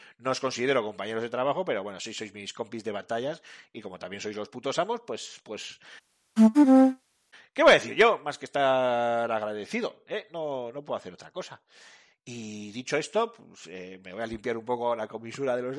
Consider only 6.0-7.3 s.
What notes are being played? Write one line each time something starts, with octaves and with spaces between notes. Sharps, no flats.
A3
D4
C4